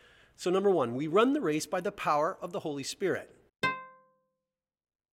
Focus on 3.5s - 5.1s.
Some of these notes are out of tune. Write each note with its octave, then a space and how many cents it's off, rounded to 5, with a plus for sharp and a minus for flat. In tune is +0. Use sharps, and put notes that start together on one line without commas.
C5 -10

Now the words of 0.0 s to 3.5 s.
So, number one, we run the race by the power of the Holy Spirit.